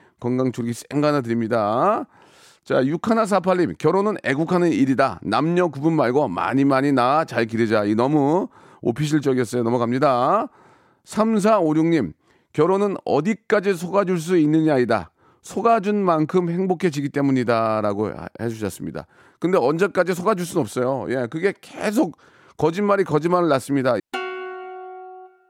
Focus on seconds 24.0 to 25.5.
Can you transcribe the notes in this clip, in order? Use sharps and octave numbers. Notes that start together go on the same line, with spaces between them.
F#4 F5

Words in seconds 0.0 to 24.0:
건강 조리기 센 거 하나 드립니다. 자, 6148님, 결혼은 애국하는 일이다. 남녀 구분 말고 많이 많이 나 잘 기르자. 이 너무 오피실적이었어요. 넘어갑니다. 3456님, 결혼은 어디까지 속아줄 수 있느냐이다. 속아준 만큼 행복해지기 때문이다. 라고 해주셨습니다. 근데 언제까지 속아줄 수는 없어요. 예, 그게 계속 거짓말이 거짓말을 낳습니다.